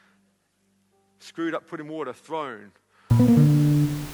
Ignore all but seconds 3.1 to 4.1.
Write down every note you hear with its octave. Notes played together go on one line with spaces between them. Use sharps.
A#2
B3
A#3
D3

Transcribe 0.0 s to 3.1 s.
Screwed up, put in water, thrown.